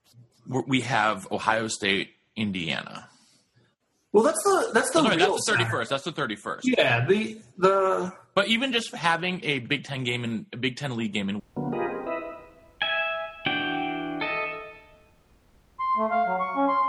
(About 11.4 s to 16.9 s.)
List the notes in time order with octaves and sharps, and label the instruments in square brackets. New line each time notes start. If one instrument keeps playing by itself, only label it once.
[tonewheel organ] D3 F#3 A#3 B3
F4 G4 G#4 A#4 B4 D#5
C4
E4 B4 D#5 E5
[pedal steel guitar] E5 G#5
E3 D4 F#4 G5
A4 D#5 E5
[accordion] C6
A3
F5
F#3
C#6
C#4
C6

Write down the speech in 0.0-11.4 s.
we have Ohio State, Indiana. Well, that's the that's the real that's the thirty first. That's the thirty first. Yeah, the the. But even just having a Big Ten game in a Big Ten league game in